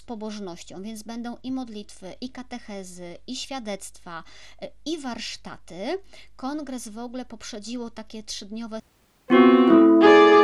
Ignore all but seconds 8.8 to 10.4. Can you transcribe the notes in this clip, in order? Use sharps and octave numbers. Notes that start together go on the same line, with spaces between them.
B3 C4 F4 F#4
A3 E4
G#4 D5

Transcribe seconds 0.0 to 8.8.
pobożnością, więc będą i modlitwy, i katechezy, i świadectwa, i warsztaty. Kongres w ogóle poprzedziło takie trzydniowe